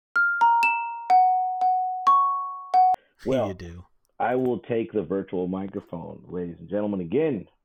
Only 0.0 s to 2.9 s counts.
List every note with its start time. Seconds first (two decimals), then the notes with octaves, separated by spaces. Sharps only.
0.16 F6
0.41 A#5
0.63 E7
1.10 F#5
1.61 F#5
2.07 C#6
2.74 F#5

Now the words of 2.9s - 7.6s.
Well, you do. I will take the virtual microphone, ladies and gentlemen. Again,